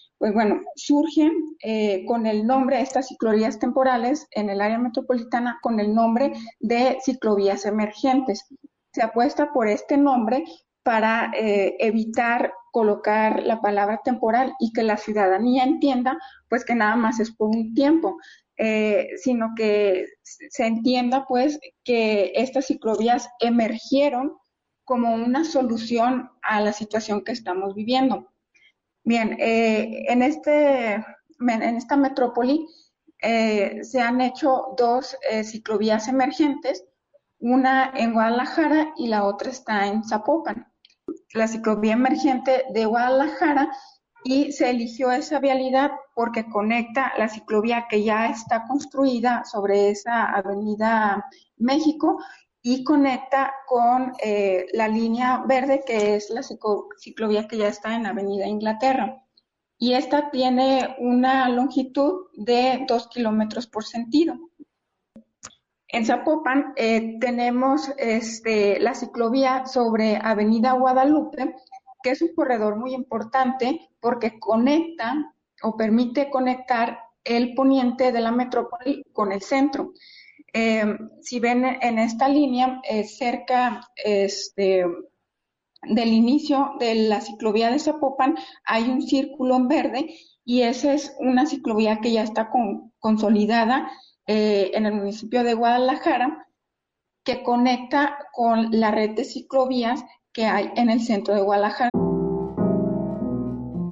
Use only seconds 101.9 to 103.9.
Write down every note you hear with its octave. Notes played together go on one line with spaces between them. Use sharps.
C2 C3 E3 F3 G3
C2 C3 E3 F#3 G#3
C2 B2
F3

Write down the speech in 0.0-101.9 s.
Pues bueno, surgen eh, con el nombre, estas ciclovías temporales en el área metropolitana, con el nombre de ciclovías emergentes. Se apuesta por este nombre para eh, evitar colocar la palabra temporal y que la ciudadanía entienda, pues que nada más es por un tiempo, eh, sino que se entienda, pues, que estas ciclovías emergieron como una solución a la situación que estamos viviendo. Bien, eh, en, este, en esta metrópoli eh, se han hecho dos eh, ciclovías emergentes, una en Guadalajara y la otra está en Zapopan. La ciclovía emergente de Guadalajara y se eligió esa vialidad porque conecta la ciclovía que ya está construida sobre esa avenida México y conecta con eh, la línea verde que es la ciclovía que ya está en Avenida Inglaterra. Y esta tiene una longitud de dos kilómetros por sentido. En Zapopan eh, tenemos este, la ciclovía sobre Avenida Guadalupe, que es un corredor muy importante porque conecta o permite conectar el poniente de la metrópoli con el centro. Eh, si ven en esta línea, cerca este, del inicio de la ciclovía de Zapopan, hay un círculo en verde y esa es una ciclovía que ya está consolidada eh, en el municipio de Guadalajara, que conecta con la red de ciclovías que hay en el centro de Guadalajara.